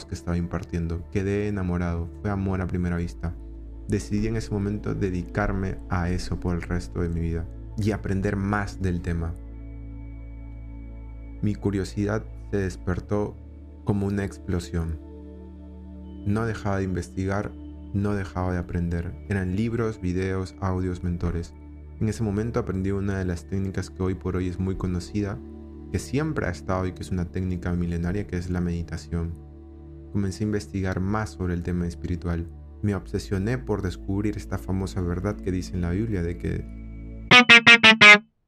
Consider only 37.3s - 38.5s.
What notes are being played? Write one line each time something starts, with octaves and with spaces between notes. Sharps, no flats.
B3
A#3
A#3
A3
G#3